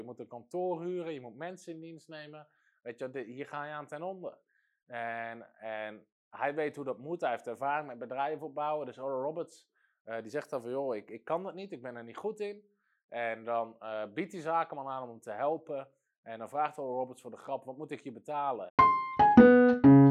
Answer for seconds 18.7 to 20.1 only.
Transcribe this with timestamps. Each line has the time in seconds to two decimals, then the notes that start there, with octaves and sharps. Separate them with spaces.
18.79 C6
19.19 G#5
19.37 B3
19.84 C#3